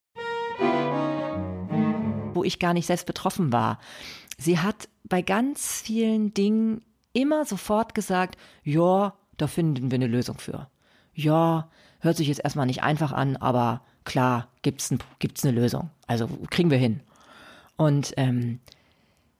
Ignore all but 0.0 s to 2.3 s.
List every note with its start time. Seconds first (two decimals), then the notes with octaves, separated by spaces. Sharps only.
0.18 A#4
0.58 D3 B3 E4 F4 G4 B4
0.89 C#4 D#4
1.32 F#2
1.68 G#2 D#3 A3
2.00 D2 G#2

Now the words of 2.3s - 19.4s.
wo ich gar nicht selbst betroffen war. Sie hat bei ganz vielen Dingen immer sofort gesagt, ja, da finden wir eine Lösung für. Ja, hört sich jetzt erstmal nicht einfach an, aber klar, gibt's, ein, gibt's eine Lösung. Also kriegen wir hin. Und ähm,